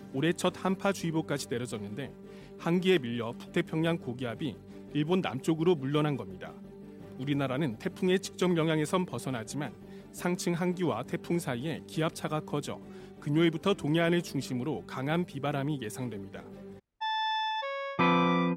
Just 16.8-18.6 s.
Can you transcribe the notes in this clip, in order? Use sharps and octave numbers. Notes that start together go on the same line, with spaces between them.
A5
C#5
F3 C4 B4 D6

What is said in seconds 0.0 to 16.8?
올해 첫 한파주의보까지 내려졌는데 한기에 밀려 북태평양 고기압이 일본 남쪽으로 물러난 겁니다. 우리나라는 태풍의 직접 영향에선 벗어나지만 상층 한기와 태풍 사이에 기압차가 커져 금요일부터 동해안을 중심으로 강한 비바람이 예상됩니다.